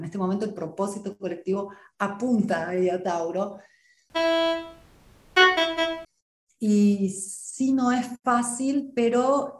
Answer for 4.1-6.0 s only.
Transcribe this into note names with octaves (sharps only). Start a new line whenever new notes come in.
E4
F#4
E4
E4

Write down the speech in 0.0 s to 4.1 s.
En este momento el propósito colectivo apunta a Tauro.